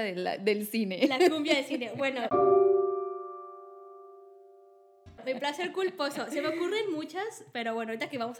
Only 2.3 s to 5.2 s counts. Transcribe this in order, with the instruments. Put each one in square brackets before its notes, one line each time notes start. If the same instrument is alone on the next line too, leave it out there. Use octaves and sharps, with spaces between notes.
[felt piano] F#4 G4 D5 F5 D6